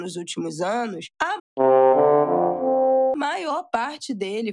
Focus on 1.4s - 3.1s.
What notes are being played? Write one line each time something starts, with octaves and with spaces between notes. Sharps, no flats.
C3
D3
F2
C4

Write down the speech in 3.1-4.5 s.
maior parte dele